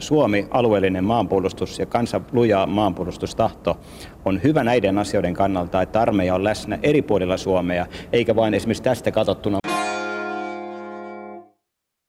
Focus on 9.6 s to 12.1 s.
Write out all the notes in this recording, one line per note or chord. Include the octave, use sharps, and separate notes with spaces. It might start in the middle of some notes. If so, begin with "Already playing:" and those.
G#2 F4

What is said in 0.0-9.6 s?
Suomi, alueellinen maanpuolustus ja kansan luja maanpuolustustahto on hyvä näiden asioiden kannalta, että armeija on läsnä eri puolilla Suomea, eikä vain esimerkiksi tästä katsottuna